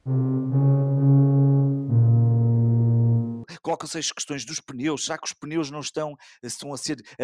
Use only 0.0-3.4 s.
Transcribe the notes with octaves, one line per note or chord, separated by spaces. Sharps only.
C3
C#3
C#3
A#2